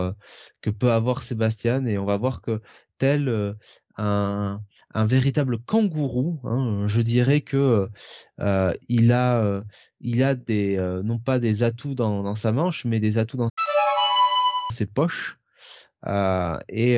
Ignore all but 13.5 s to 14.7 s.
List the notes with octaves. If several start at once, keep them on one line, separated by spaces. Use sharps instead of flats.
E6
D5
G#5
C#6
B5